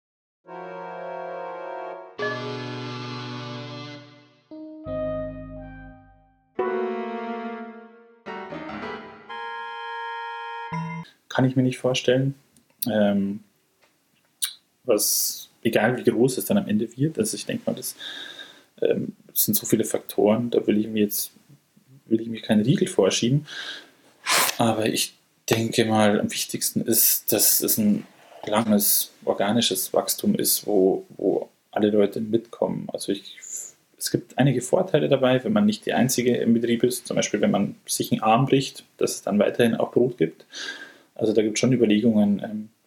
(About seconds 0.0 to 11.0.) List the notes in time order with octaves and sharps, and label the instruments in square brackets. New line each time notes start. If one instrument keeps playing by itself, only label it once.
[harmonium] F3 E4 F#4 A#4 C5 C#5
[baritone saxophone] B2 [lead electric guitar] D3 D4 [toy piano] G#4 D#5
[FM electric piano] D#4
[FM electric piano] G1 D#3 C4 [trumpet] D#5
[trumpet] G5
[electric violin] A3 A#3 [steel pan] F#4 B4
[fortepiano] G3 A3 F#4 A#5
E2 D4 D#4
C#2 G#2
A3 A#3 G4 G#4 A#4 B4
[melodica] A#4 G#5 C6
[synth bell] E3 B5 C7